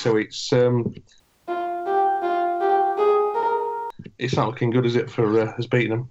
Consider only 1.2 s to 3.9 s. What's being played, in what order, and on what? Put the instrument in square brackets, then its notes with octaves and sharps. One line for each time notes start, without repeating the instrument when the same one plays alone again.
[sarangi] F4
G4
F4
G4
G#4
A#4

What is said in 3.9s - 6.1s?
it's not looking good, is it, for uh, us beating them?